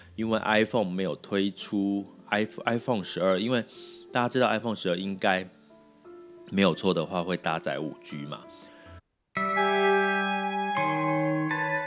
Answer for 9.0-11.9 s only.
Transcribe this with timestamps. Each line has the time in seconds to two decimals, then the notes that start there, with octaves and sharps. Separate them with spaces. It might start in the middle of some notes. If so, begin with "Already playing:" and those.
9.37 G3 E5
9.57 G4 G#5
10.77 D#3 C#5 C6
11.51 B4 A5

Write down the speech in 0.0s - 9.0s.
因为 iPhone 没有推出 iPhone iPhone 十二，因为 大家知道 iPhone 十二应该 没有错的话会搭载五 G 嘛，